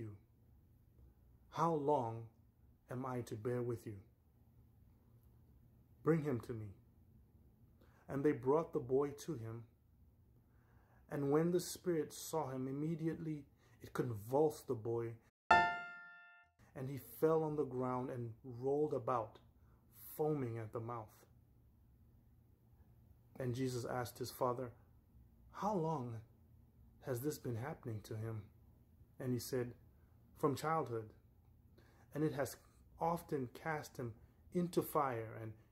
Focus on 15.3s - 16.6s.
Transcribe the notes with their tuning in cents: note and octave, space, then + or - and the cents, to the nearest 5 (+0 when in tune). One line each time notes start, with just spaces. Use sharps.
F5 +0 A5 +15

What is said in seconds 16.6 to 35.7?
and he fell on the ground and rolled about, foaming at the mouth. And Jesus asked his father, How long has this been happening to him? And he said, From childhood. And it has often cast him into fire and